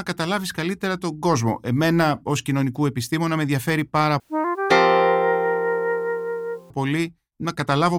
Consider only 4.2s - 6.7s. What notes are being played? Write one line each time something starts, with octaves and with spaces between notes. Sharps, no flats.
D#4
F4
G4
F3 C4 G4 A#4 C5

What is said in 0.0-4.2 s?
καταλάβεις καλύτερα τον κόσμο. Εμένα ως κοινωνικού επιστήμονα με ενδιαφέρει πάρα